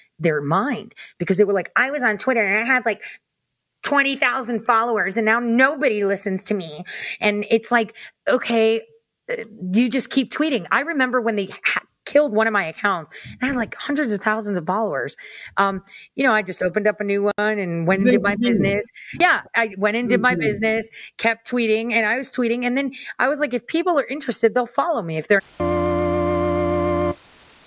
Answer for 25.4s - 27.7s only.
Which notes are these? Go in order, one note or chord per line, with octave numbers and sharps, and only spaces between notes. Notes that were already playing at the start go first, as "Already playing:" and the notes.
F2 D4 F4 D5 C6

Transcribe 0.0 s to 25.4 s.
their mind because they were like, I was on Twitter and I had like 20,000 followers and now nobody listens to me. And it's like, okay, uh, you just keep tweeting. I remember when they killed one of my accounts and I had like hundreds of thousands of followers. Um, you know, I just opened up a new one and went and did my business. Yeah, I went and did my business, kept tweeting and I was tweeting. And then I was like, if people are interested, they'll follow me. If they're